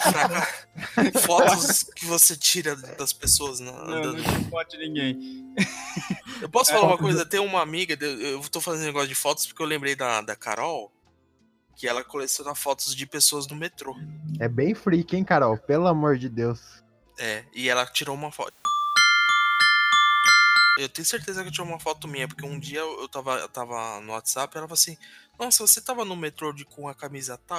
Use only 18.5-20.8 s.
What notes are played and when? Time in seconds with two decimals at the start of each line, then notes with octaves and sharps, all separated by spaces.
18.65 D6
18.96 F6 A6 C7 G7
19.29 D6
19.60 F6 A6 C7 G7
19.92 D6
20.24 F6 A6 C7 G7
20.56 F6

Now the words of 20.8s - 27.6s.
Eu tenho certeza que tirou uma foto minha, porque um dia eu tava, eu tava no WhatsApp e ela falou assim: Nossa, você tava no metrô de, com a camisa tal?